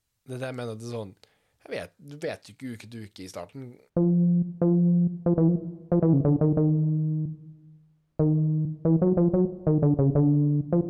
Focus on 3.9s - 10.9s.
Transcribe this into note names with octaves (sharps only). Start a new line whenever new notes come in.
F3
F3
F3
E3
F3
F3
E3
C#3
D3
D#3
D#3
D#3
E3
F#3
F3
F#3
D#3
D3
C#3
D3
F3